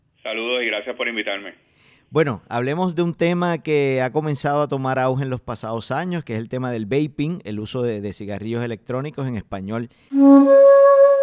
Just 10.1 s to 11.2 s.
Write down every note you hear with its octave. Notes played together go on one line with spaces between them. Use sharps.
C#4
C#5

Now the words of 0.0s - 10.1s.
Saludos y gracias por invitarme. Bueno, hablemos de un tema que ha comenzado a tomar auge en los pasados años, que es el tema del vaping, el uso de, cigarrillos electrónicos, en español